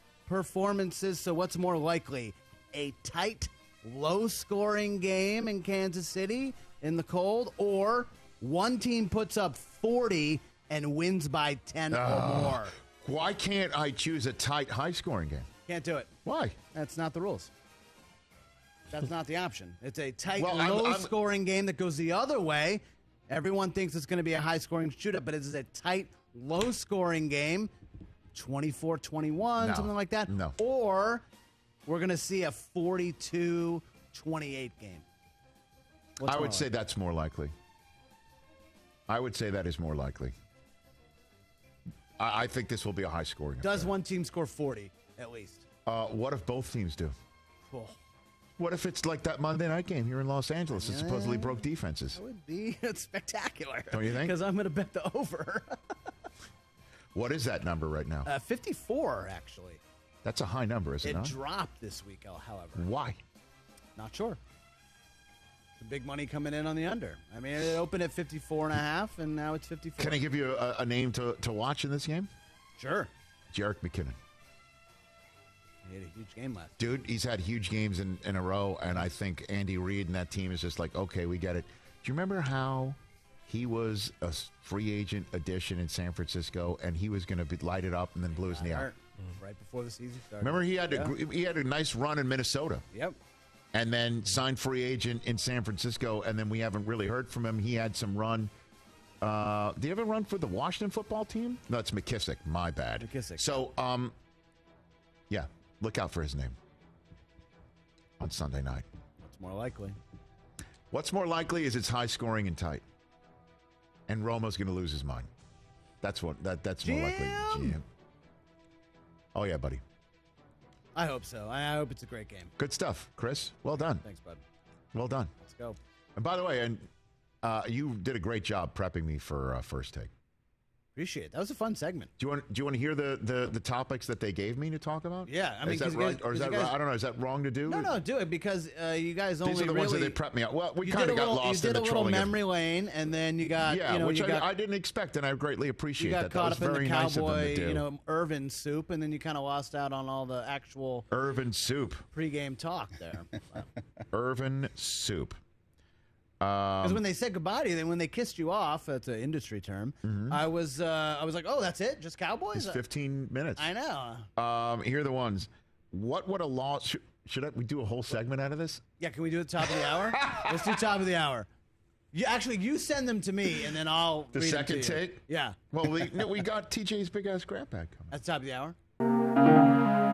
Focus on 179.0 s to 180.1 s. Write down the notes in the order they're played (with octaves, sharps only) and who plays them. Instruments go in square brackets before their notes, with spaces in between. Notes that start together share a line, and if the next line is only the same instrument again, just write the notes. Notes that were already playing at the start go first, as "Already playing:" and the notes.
Already playing: [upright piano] C3 [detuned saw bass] A#3
[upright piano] C#3
D#3
C#3
[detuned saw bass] G#3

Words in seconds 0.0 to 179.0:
performances. So, what's more likely? A tight, low scoring game in Kansas City in the cold, or one team puts up 40 and wins by 10 or Ah. more? Why can't I choose a tight, high-scoring game? Can't do it. Why? That's not the rules. That's not the option. It's a tight, Well, I'm- low I'm- scoring game that goes the other way. Everyone thinks it's going to be a high scoring shootout, but it's a tight, low scoring game 24 21, No. something like that. No. Or we're going to see a 42 28 game. What's I would say likely? that's more likely. I would say that is more likely. I, I think this will be a high-scoring. Game. Does one team score 40 at least? Uh, what if both teams do? Cool. What if it's like that Monday night game here in Los Angeles that supposedly broke defenses? That would be spectacular. Don't you think? Because I'm going to bet the over. What is that number right now? uh, 54, actually. That's a high number, is it, It not? It dropped this week, however. Why? Not sure. The big money coming in on the under. I mean, it opened at 54 and a half, and now it's 54. Can I give you a, a name to, to watch in this game? Sure. Jerick McKinnon. He had a huge game last. Dude, he's had huge games in, in a row, and I think Andy Reid and that team is just like, okay, we get it. Do you remember how he was a free agent addition in San Francisco, and he was going to be light it up and then blew his knee out? Right before the season started. Remember, he had a Yeah. gr he had a nice run in Minnesota. Yep. and then signed free agent in San Francisco, and then we haven't really heard from him. He had some run. Uh, do you ever run for the Washington football team? No, it's McKissic. My bad. McKissic. So, um, yeah, look out for his name on Sunday night. It's more likely. What's more likely is it's high scoring and tight, and Romo's going to lose his mind. That's what that that's more likely. Jim! Oh yeah, buddy. I hope so. I I hope it's a great game. Good stuff, Chris. Well done. Thanks, bud. Well done. Let's go. And by the way, and uh, you did a great job prepping me for uh, first take. Appreciate it. That was a fun segment. Do you want? Do you want to hear the, the, the topics that they gave me to talk about? Yeah, I mean, is that you right, guys- or is that you guys- wrong? I don't know. Is that wrong to do? No, no, do it because uh, you guys only These are the ones that they prepped me out. Well, we you kind did of got lost you in did the a little trolling. of- memory lane, and then you got yeah, you know which you I, got I didn't expect, and I greatly appreciate you got that. That caught was up in very the nice of them cowboy, to do. you know, Irvin soup, and then you kind of lost out on all the actual Irvin soup. pregame talk there. Irvin soup. Because Um, when they said goodbye to you, then when they kissed you off, that's an industry term. Mhm. I was, uh, I was like, oh, that's it, just Cowboys. it's 15 minutes. I know. Um, here are the ones. What would a law? Should, should I, we do a whole segment out of this? Yeah, can we do the top of the hour? Let's do top of the hour. You actually, you send them to me, and then I'll The read them second to you. take? Yeah, Well, we no, we got TJ's big ass grab bag coming. that's top of the hour.